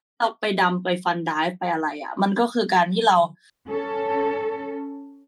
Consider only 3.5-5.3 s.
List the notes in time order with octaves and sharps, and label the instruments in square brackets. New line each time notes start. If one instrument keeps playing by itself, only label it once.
[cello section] C#4 A4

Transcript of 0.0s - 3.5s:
เราไปดำไปฟันดิฟไปอะไรอะ มันก็คือการที่เรา